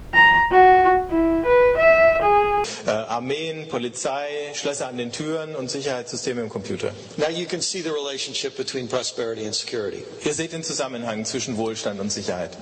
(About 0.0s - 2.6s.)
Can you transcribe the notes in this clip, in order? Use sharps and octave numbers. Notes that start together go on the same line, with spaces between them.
A#5
F#4
E4
B4
E5
G#4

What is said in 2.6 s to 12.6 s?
äh, Armeen, Polizei, Schlösser an den Türen und Sicherheitssysteme im Computer. Now you can see the relationship between prosperity and security. Ihr seht den Zusammenhang zwischen Wohlstand und Sicherheit.